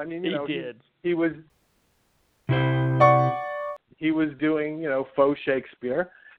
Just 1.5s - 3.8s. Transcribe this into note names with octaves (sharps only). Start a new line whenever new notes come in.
C3 E4 C5
D5 F#5 C#6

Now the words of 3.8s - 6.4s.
he was doing, you know, faux Shakespeare.